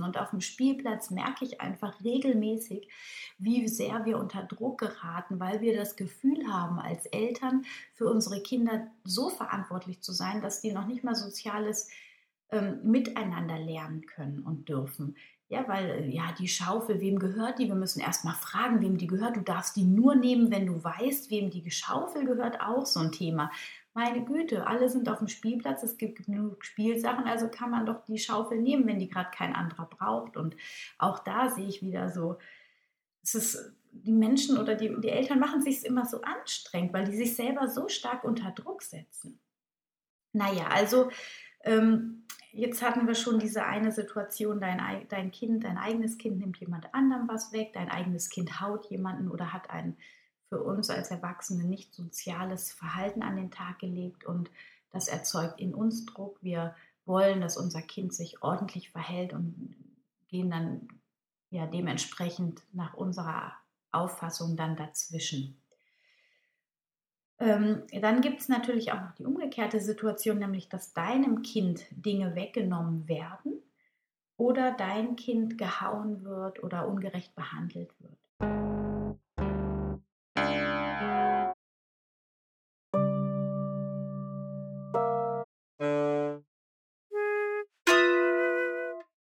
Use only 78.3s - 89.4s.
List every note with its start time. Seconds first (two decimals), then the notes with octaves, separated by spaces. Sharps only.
78.41 G1 G#3
79.38 D2 G3
80.37 C#2 D4
81.00 B2 F#3 G#3 A3
82.94 C#3 G3 D5
84.94 A#3 E5
85.80 D3
87.12 G#4
87.87 F4 B4 E5 D#6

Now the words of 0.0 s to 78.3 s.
Und auf dem Spielplatz merke ich einfach regelmäßig, wie sehr wir unter Druck geraten, weil wir das Gefühl haben, als Eltern für unsere Kinder so verantwortlich zu sein, dass die noch nicht mal soziales ähm, Miteinander lernen können und dürfen. Ja, weil ja, die Schaufel, wem gehört die? Wir müssen erst mal fragen, wem die gehört. Du darfst die nur nehmen, wenn du weißt, wem die Schaufel gehört, auch so ein Thema meine Güte, alle sind auf dem Spielplatz, es gibt genug Spielsachen, also kann man doch die Schaufel nehmen, wenn die gerade kein anderer braucht. Und auch da sehe ich wieder so, es ist, die Menschen oder die, die Eltern machen sich immer so anstrengend, weil die sich selber so stark unter Druck setzen. Naja, also ähm, jetzt hatten wir schon diese eine Situation, dein, dein Kind, dein eigenes Kind nimmt jemand anderem was weg, dein eigenes Kind haut jemanden oder hat einen für uns als Erwachsene nicht soziales Verhalten an den Tag gelegt und das erzeugt in uns Druck. Wir wollen, dass unser Kind sich ordentlich verhält und gehen dann ja dementsprechend nach unserer Auffassung dann dazwischen. Ähm, dann gibt es natürlich auch noch die umgekehrte Situation, nämlich dass deinem Kind Dinge weggenommen werden oder dein Kind gehauen wird oder ungerecht behandelt wird.